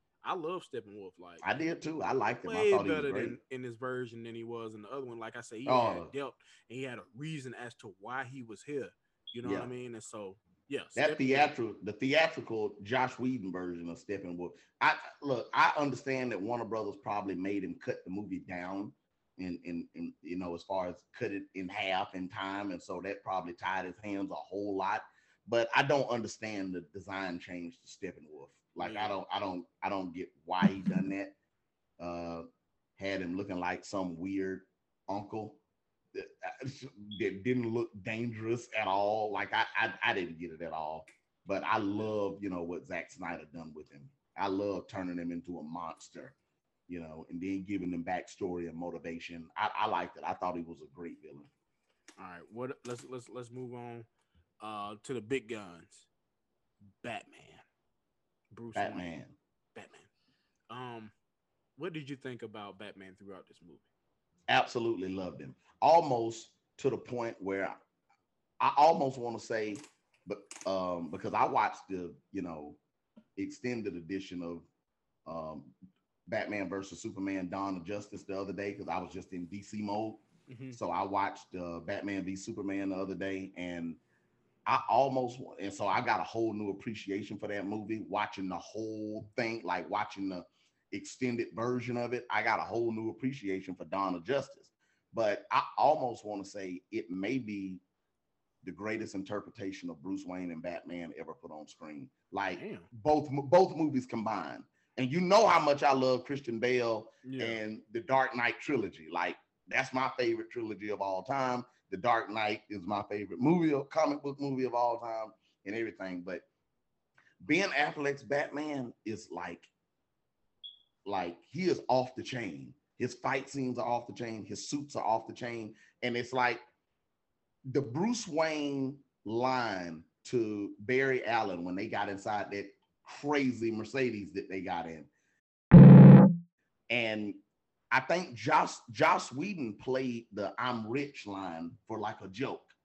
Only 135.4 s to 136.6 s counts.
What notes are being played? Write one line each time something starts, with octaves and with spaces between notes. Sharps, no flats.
C#3 F3 G3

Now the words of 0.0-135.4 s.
I love Steppenwolf. Like I did too. I liked him. Way I thought better than in this version than he was in the other one. Like I said, he oh. had dealt and he had a reason as to why he was here. You know yeah. what I mean? And so yeah, that theatrical, the theatrical Joss Whedon version of Steppenwolf. I look, I understand that Warner Brothers probably made him cut the movie down, in, in, in you know, as far as cut it in half in time, and so that probably tied his hands a whole lot. But I don't understand the design change to Steppenwolf. Like yeah. I don't, I don't, I don't get why he done that. Uh, had him looking like some weird uncle that didn't look dangerous at all. Like I, I, I didn't get it at all. But I love, you know, what Zack Snyder done with him. I love turning him into a monster, you know, and then giving him backstory and motivation. I, I liked it. I thought he was a great villain. All right, what? Let's let's let's move on uh, to the big guns. Batman, Bruce Batman, Wayne. Batman. Um, what did you think about Batman throughout this movie? absolutely loved him. Almost to the point where I, I almost want to say, but um, because I watched the you know extended edition of um, Batman versus Superman: Dawn of Justice the other day because I was just in DC mode. Mm-hmm. So I watched uh, Batman v Superman the other day, and I almost and so I got a whole new appreciation for that movie. Watching the whole thing, like watching the extended version of it, I got a whole new appreciation for Dawn of Justice. But I almost want to say it may be the greatest interpretation of Bruce Wayne and Batman ever put on screen. Like Damn. both both movies combined. And you know how much I love Christian Bale yeah. and the Dark Knight trilogy. Like that's my favorite trilogy of all time. The Dark Knight is my favorite movie, comic book movie of all time, and everything. But Ben Affleck's Batman is like like he is off the chain. His fight scenes are off the chain. His suits are off the chain. And it's like the Bruce Wayne line to Barry Allen when they got inside that crazy Mercedes that they got in.